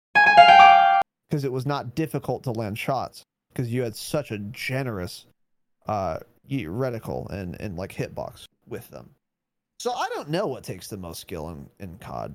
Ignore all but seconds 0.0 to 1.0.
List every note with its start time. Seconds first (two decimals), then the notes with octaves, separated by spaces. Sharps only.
0.15 G#5
0.26 G#5
0.37 F5
0.48 G5
0.59 D6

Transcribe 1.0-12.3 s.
because it was not difficult to land shots. because you had such a generous uh reticle and and like hitbox with them. So I don't know what takes the most skill in, in COD.